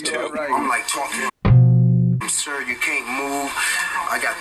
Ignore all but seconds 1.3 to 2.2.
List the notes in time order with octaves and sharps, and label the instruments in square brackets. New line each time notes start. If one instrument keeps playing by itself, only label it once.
[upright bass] B2 F3